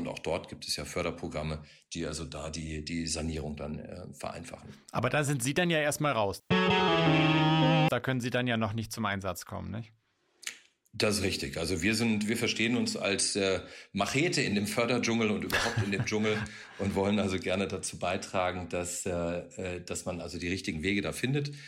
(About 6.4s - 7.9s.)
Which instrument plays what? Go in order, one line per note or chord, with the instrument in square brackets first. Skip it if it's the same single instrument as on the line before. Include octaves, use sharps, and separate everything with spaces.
[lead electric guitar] F#3 [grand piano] A4
[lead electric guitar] F#3 [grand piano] G#4
[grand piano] G#4
[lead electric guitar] E3 [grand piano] E4
[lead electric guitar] D#3 [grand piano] C#4
[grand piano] C4